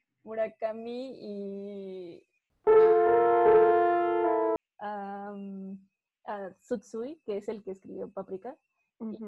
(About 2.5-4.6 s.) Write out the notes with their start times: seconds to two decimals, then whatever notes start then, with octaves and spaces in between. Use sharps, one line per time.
2.67 F4 A4
3.06 A#4
3.45 A4
4.24 E4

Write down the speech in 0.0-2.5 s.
Murakami y